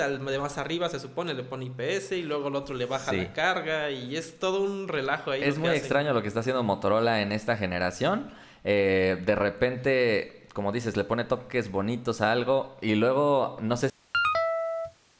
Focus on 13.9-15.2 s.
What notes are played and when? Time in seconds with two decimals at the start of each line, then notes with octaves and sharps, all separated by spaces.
14.15 F6
14.25 D#6
14.35 E5